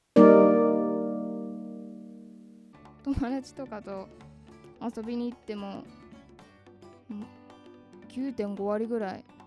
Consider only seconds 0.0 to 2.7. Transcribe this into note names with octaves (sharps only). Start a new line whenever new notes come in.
G3 A#3 D#4 A#4 D5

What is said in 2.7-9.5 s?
友達とかと遊びに行っても 9.5割ぐらい